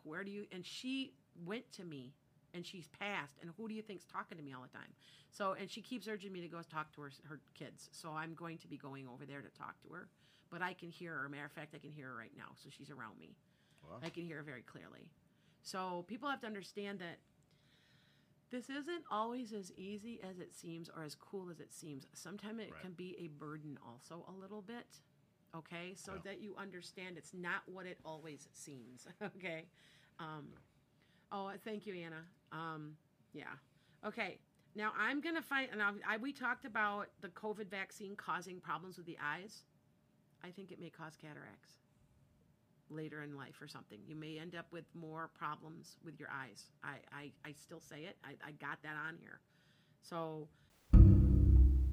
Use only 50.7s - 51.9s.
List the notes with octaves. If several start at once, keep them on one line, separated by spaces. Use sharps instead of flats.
G1 C2